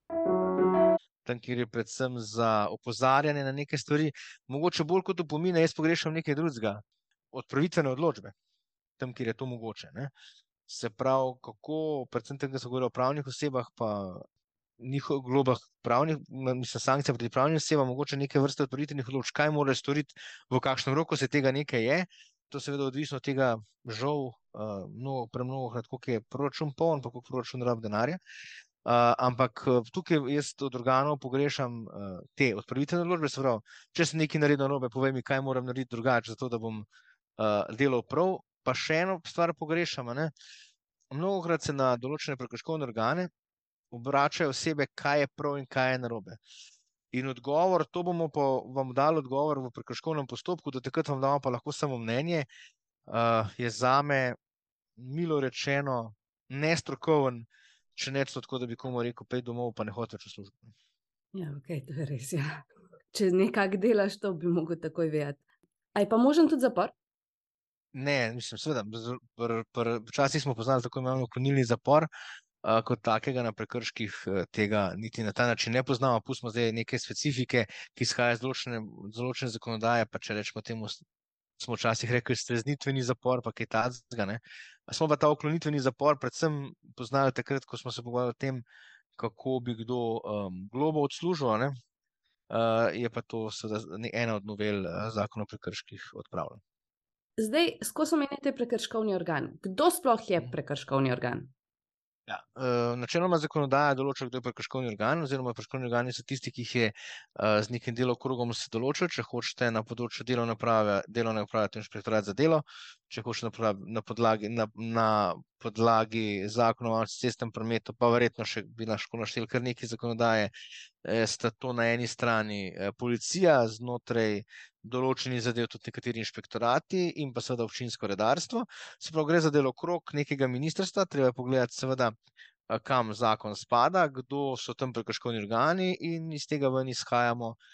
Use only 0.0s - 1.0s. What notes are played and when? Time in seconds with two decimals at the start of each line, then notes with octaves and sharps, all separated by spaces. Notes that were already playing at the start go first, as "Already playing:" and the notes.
0.10 E4
0.25 F#3
0.42 C#4
0.58 F#3
0.74 E4